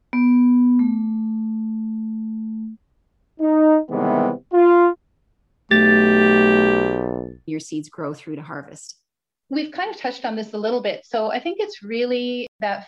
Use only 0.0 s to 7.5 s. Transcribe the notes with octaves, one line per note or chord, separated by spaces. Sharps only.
B3
A3
D#4
C3 D#3 E3 G3 G#3 B3
F4
B1 A3 G4 A6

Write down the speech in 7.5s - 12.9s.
your seeds grow through to harvest? We've kind of touched on this a little bit. So I think it's really that